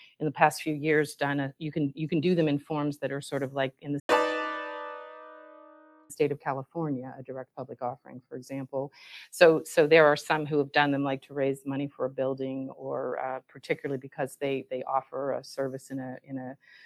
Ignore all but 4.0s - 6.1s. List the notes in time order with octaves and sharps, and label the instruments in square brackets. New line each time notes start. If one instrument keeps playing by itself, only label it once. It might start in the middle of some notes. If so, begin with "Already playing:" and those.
[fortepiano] D#4 B4 D5 A5